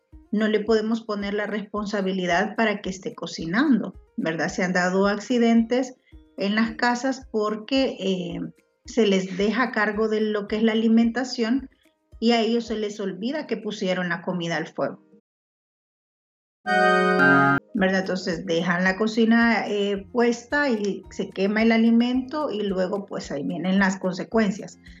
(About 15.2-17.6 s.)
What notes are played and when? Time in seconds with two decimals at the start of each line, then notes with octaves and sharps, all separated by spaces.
16.67 F#3 G#3 D#5 F#5 G6
17.19 C#3 C#4 G#4 F6 G6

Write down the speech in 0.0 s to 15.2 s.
no le podemos poner la responsabilidad para que esté cocinando, ¿verdad? Se han dado accidentes en las casas porque eh, se les deja a cargo de lo que es la alimentación y a ellos se les olvida que pusieron la comida al fuego.